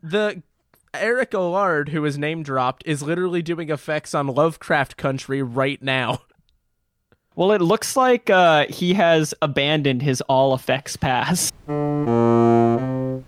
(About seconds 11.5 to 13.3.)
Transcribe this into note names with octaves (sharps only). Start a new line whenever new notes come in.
D3
A#2
C3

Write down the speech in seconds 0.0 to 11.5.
the Eric Allard, who was name dropped, is literally doing effects on Lovecraft Country right now. well it looks like uh, he has abandoned his all effects pass.